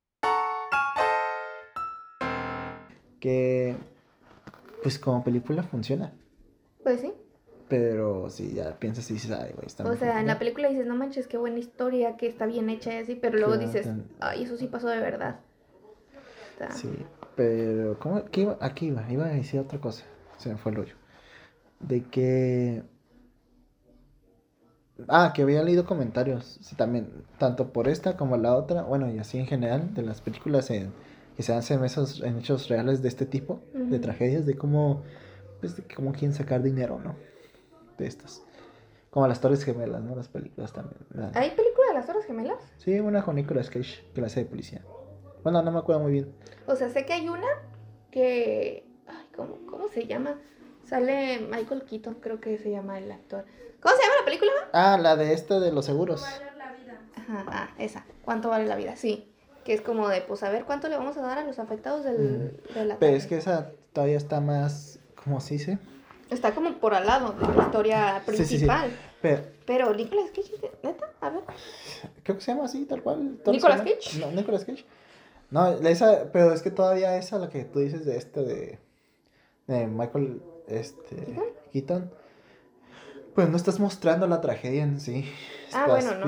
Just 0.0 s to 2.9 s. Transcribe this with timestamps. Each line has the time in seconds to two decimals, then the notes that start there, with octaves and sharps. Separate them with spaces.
0.23 A4 F#5 A#5 C#6
0.72 G#5 C#6 F6 E7
0.96 A4 C5 D#5 F#5 A5
1.76 E6
2.21 E1 C4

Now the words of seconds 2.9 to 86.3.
que, pues como película funciona, Pues sí. pero si ya piensas y dices, ay, güey, está O sea, en la fuerte". película dices, no manches, qué buena historia, que está bien hecha y así, pero luego Claro, dices, tan- ay, eso sí pasó de verdad. O sea, Sí, pero, ¿cómo? ¿Qué iba? Aquí iba, iba a decir otra cosa, se me fue el rollo, de que... Ah, que había leído comentarios, sí, también, tanto por esta como la otra, bueno, y así en general, de las películas en, que se hacen esos, en hechos reales de este tipo, de Ujú. tragedias, de cómo, pues, de cómo quieren sacar dinero, ¿no? De estas. Como las Torres Gemelas, ¿no? Las películas también. ¿Hay película de las Torres Gemelas? Sí, una con Nicolas Cage, que la hace de policía. Bueno, no me acuerdo muy bien. O sea, sé que hay una que. Ay, ¿cómo, ¿Cómo se llama? Sale Michael Keaton, creo que se llama el actor. ¿Cómo se llama la película? Ah, la de esta de los seguros. Valer la vida. Ajá, ah, esa. ¿Cuánto vale la vida? Sí. Que es como de, pues, a ver cuánto le vamos a dar a los afectados del, de la Pero es que esa todavía está más, ¿cómo se dice? Está como por al lado de la historia Sí, sí, sí. principal. Pero, Pero Nicolas Cage, ¿neta? A ver. creo que se llama así, tal cual. ¿Nicolas. Cage? No, Nicolas Cage. No, esa, pero es que todavía esa, la que tú dices de este de, de Michael este, ¿Keaton? Keaton, pues no estás mostrando la tragedia en sí. Ah, Estás bueno, no.